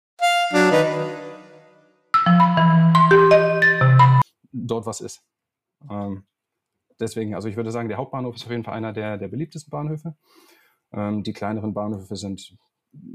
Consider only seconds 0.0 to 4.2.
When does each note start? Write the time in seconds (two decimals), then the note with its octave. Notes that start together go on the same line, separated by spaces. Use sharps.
0.22 F5
0.53 F#3 D4
0.71 D#3 D#4 B4
2.14 E6
2.26 F3
2.40 B5
2.57 E3
2.95 C6
3.11 G4
3.31 D#5
3.62 A6
3.81 C3
3.99 B5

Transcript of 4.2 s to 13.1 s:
dort was ist. Ähm, deswegen, also ich würde sagen, der Hauptbahnhof ist auf jeden Fall einer der, der beliebtesten Bahnhöfe. Ähm, die kleineren Bahnhöfe sind